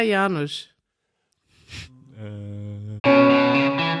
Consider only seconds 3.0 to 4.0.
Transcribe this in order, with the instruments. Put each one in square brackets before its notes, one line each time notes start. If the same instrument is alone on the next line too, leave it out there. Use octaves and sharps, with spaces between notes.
[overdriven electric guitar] B2 [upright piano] C#4
[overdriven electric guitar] B2
C#3
E3